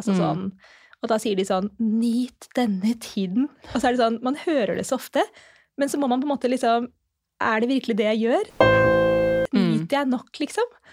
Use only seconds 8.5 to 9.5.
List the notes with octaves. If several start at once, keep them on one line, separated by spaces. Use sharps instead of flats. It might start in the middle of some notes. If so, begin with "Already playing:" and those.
A1 C5
A1